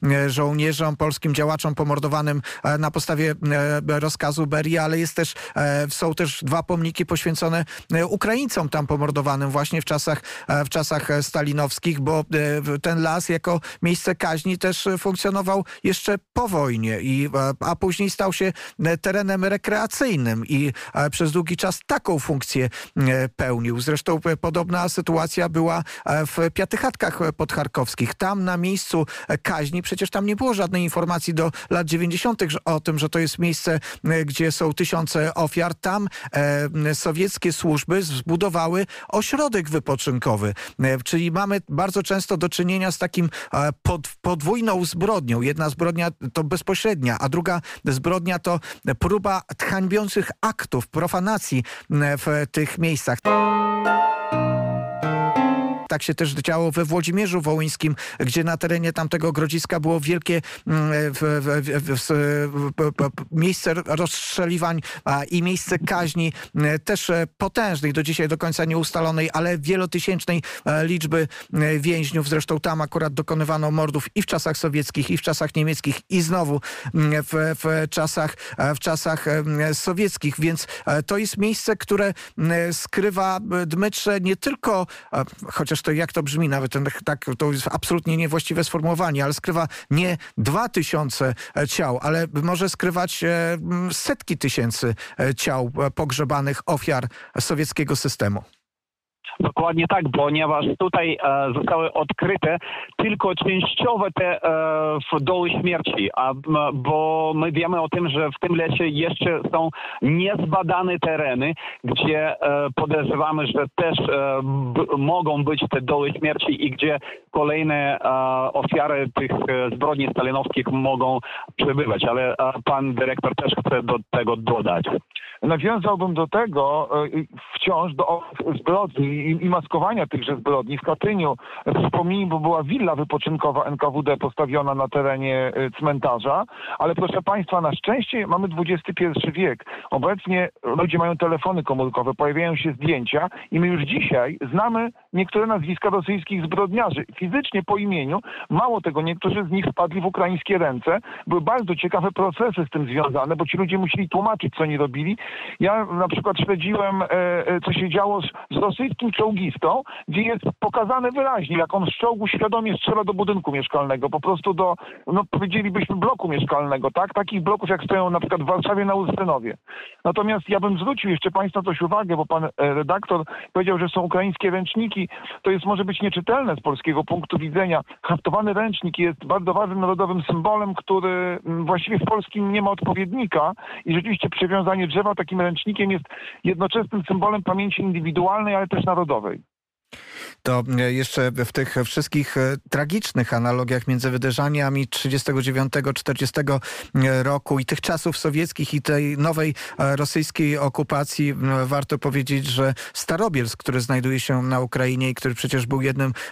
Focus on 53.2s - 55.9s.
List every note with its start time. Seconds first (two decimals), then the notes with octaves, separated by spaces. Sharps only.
53.25 G#3 D4 A4 D#5 C6
53.85 F5 A5
54.32 B1 D#4
55.03 D#3 A4 E5
55.36 C4 C#4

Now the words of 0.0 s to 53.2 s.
żołnierzom, polskim działaczom pomordowanym na podstawie rozkazu Berii, ale jest też, są też dwa pomniki poświęcone Ukraińcom tam pomordowanym właśnie w czasach, w czasach stalinowskich, bo ten las jako miejsce kaźni też funkcjonował jeszcze po wojnie, i, a później stał się e, terenem rekreacyjnym i e, przez długi czas taką funkcję e, pełnił. Zresztą podobna sytuacja była w Piatychatkach podcharkowskich. Tam na miejscu kaźni, przecież tam nie było żadnej informacji do lat 90. o tym, że to jest miejsce, gdzie są tysiące ofiar. Tam sowieckie służby zbudowały ośrodek wypoczynkowy. Czyli mamy bardzo często do czynienia z takim podwójną zbrodnią. Jedna zbrodnia to bezpośrednia, a druga zbrodnia zbrodnia to próba hańbiących aktów, profanacji w tych miejscach.